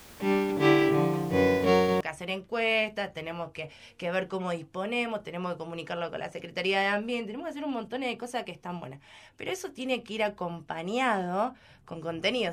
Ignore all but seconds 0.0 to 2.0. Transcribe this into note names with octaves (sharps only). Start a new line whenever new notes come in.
G3 D4
D3 E4 G4
D3 F3
F#2 B4
F#3 A#4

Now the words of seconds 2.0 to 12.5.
que hacer encuestas, tenemos que, que ver cómo disponemos, tenemos que comunicarlo con la Secretaría de Ambiente, tenemos que hacer un montón de cosas que están buenas. Pero eso tiene que ir acompañado con contenido.